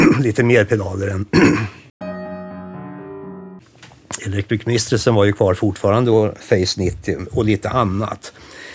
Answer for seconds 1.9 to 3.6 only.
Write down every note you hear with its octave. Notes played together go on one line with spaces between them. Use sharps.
F#2 D#5
F#2
F#2
D3
G3
F#2